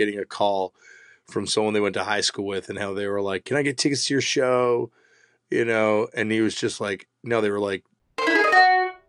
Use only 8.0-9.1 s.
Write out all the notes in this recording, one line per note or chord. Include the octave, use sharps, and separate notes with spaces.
C5
E4
G#4
D#5
F#4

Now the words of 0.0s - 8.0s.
getting a call from someone they went to high school with and how they were like can I get tickets to your show you know and he was just like no they were like